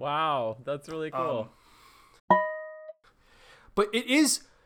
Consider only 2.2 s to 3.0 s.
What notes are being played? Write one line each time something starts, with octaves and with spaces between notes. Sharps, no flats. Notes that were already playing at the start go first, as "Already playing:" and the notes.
D#5 B5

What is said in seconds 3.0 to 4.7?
But it is